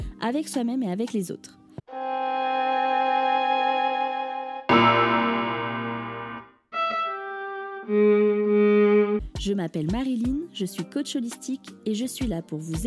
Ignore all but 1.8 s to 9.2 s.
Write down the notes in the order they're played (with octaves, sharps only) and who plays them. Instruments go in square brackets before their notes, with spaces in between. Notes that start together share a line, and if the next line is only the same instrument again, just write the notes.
[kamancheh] C4 G#5
[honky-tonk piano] C2 A#2 E6
[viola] E5
G4
G#3
G#3